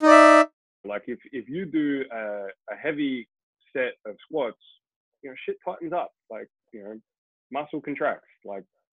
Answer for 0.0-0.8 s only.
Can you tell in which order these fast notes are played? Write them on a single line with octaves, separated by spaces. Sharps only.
D#4 D5 E5